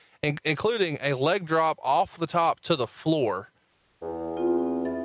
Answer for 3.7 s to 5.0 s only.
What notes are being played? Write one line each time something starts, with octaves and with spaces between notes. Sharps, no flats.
E2
C4 F4
E4 A6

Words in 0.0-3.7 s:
in- including a leg drop off the top to the floor,